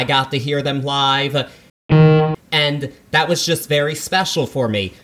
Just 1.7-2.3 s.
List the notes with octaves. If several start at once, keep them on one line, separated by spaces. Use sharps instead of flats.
D#3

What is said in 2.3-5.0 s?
and that was just very special for me.